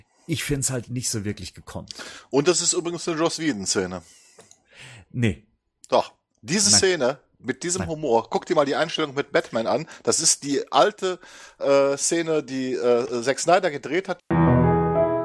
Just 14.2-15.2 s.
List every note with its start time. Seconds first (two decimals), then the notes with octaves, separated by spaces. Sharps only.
14.31 E2
14.47 B2
14.64 G#4
14.95 E4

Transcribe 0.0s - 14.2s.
Ich finde es halt nicht so wirklich gekonnt. und das ist übrigens eine Joss Whedon-Szene. Nee. Doch, diese Nein. Szene mit diesem Nein. Humor, guck dir mal die Einstellung mit Batman an. Das ist die alte äh, Szene, die äh, Zack Snyder gedreht hat.